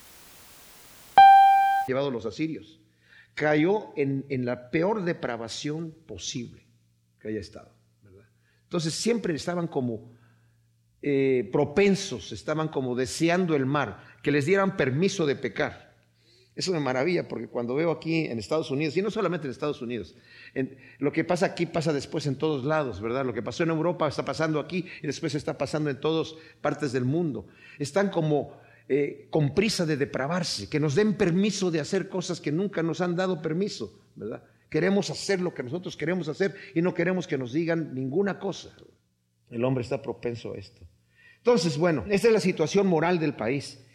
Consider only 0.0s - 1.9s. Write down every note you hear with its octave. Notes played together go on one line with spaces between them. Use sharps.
G5